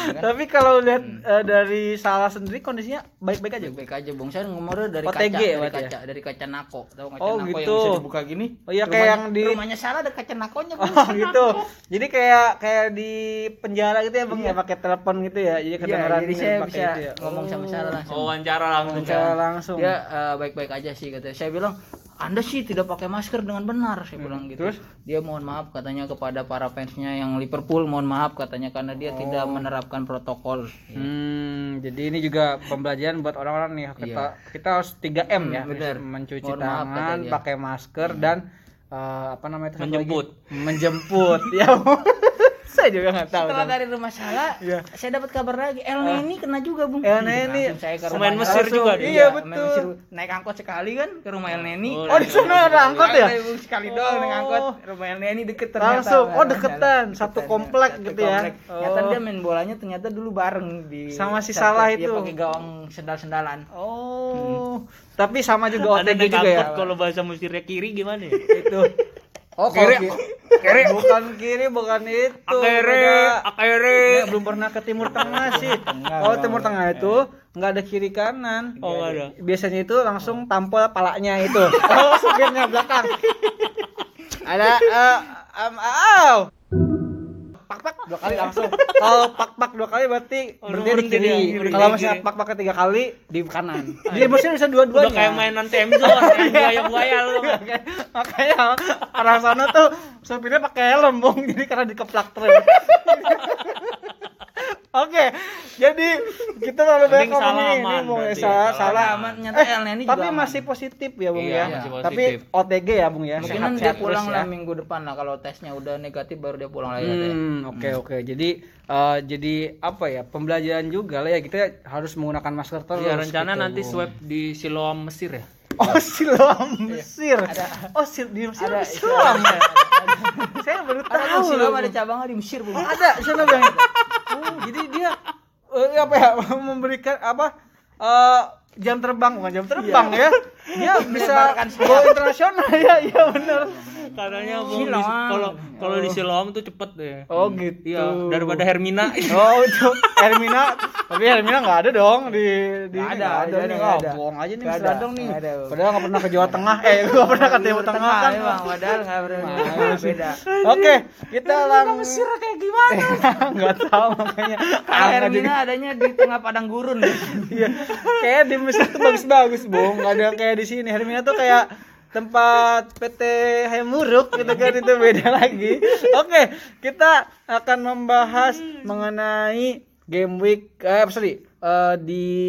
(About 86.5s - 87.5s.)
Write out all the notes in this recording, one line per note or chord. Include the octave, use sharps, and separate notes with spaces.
F#2 E3 B3 F#4
E4
D#4